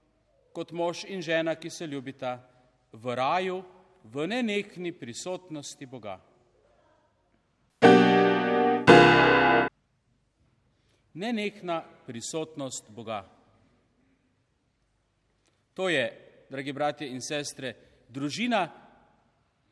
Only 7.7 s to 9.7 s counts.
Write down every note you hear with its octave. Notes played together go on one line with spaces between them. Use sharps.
B2 F#3 A#3 D4 F#4 G4
C2 E3 A#3 D4 F4 G#4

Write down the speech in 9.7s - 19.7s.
nenehna prisotnost Boga. To je, dragi bratje in sestre, družina,